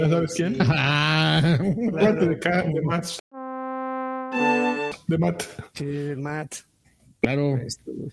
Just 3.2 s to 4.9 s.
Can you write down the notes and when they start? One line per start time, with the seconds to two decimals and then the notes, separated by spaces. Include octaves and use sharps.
3.34 C4
4.34 D3 B3 A5